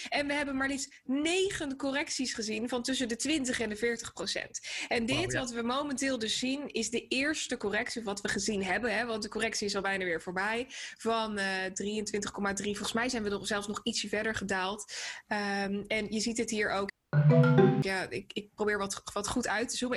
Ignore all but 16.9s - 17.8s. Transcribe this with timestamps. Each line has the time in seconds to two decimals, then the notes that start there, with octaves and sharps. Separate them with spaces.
17.13 D3 D#3
17.29 C#3 B3 B4 E5 D6
17.43 B4 A5 F6
17.58 G3 G#3 C4 F#4 G4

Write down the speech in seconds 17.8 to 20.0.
Ja, ik, ik probeer wat, wat goed uit te zoomen.